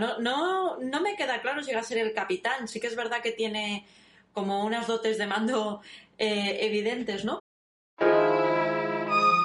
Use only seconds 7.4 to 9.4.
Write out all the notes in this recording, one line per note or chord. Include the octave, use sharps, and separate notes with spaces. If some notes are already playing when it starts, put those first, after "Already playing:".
D#3 F3 G#3 E4
D#6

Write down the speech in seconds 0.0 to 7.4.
No, no, no me queda claro si va a ser el capitán. Sí que es verdad que tiene como unas dotes de mando eh, evidentes, ¿no?